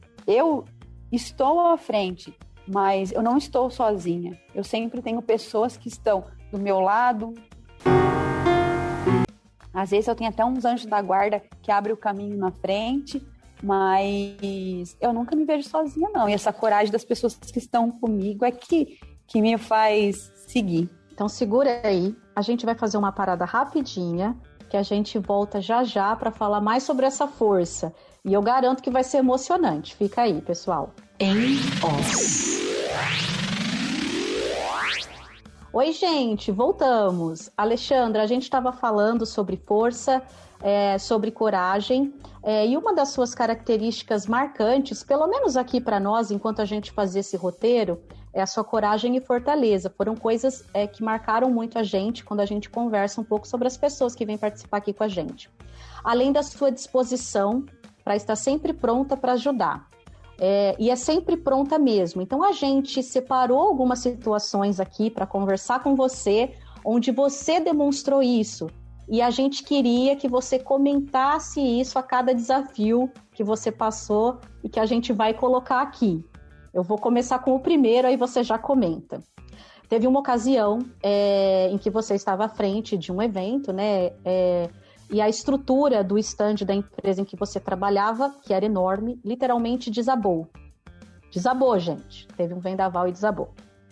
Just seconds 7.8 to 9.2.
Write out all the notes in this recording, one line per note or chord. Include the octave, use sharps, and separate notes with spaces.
F#1 F2 C3 D#3 F#4
F4
B2 F#3